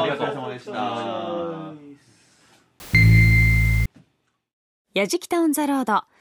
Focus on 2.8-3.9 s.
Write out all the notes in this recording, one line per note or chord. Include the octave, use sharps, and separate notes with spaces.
A1 C7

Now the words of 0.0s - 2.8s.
ありがとうお疲れ様でした。